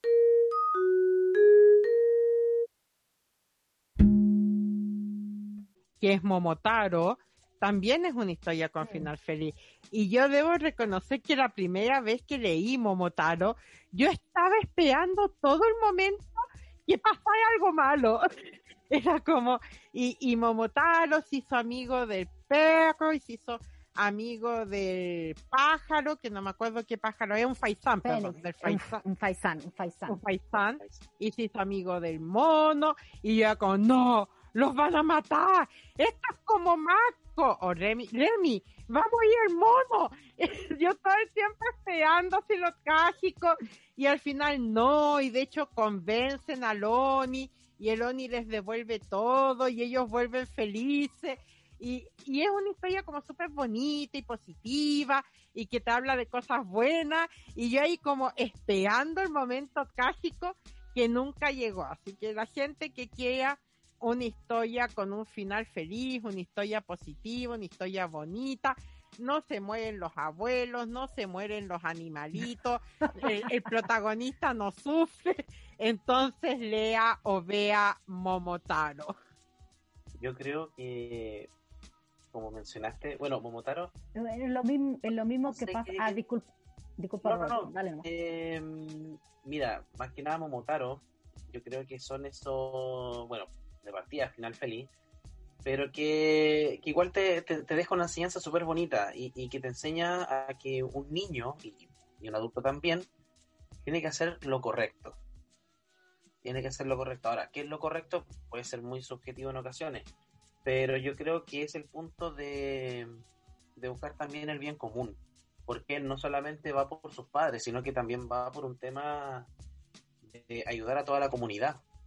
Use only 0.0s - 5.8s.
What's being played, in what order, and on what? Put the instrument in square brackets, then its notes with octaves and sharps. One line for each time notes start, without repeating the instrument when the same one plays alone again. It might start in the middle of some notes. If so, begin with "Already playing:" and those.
[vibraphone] A#4
D#6
F#4
G#4
A#4
[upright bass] G#3 F4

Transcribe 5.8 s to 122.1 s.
que es Momotaro, también es una historia con final feliz. Y yo debo reconocer que la primera vez que leí Momotaro, yo estaba esperando todo el momento que pasara algo malo. Era como, y, y Momotaro se hizo amigo del perro y se hizo amigo del pájaro, que no me acuerdo qué pájaro, es un faisán, perdón, del faisán. Un, faisán, un faisán. Un faisán, y se hizo amigo del mono, y yo como, no, los van a matar, esto es como más o Remy, Remy, vamos a ir al mono. Yo todo el tiempo esperando así lo trágico y al final no, y de hecho convencen a Oni y el Oni les devuelve todo y ellos vuelven felices. Y, y es una historia como súper bonita y positiva y que te habla de cosas buenas y yo ahí como esperando el momento trágico que nunca llegó. Así que la gente que quiera una historia con un final feliz, una historia positiva, una historia bonita. No se mueren los abuelos, no se mueren los animalitos, el, protagonista no sufre, entonces lea o vea Momotaro. Yo creo que, como mencionaste, bueno, Momotaro... Es lo mismo, es lo mismo que pasa... Ah, disculpa, disculpa, dale em, mira, más que nada Momotaro, yo creo que son esos, bueno, de partida, final feliz, pero que, igual te, deja una enseñanza súper bonita y, que te enseña a que un niño y, un adulto también tiene que hacer lo correcto. Tiene que hacer lo correcto. Ahora, ¿qué es lo correcto? Puede ser muy subjetivo en ocasiones, pero yo creo que es el punto de, de buscar también el bien común, porque no solamente va por sus padres, sino que también va por un tema de ayudar a toda la comunidad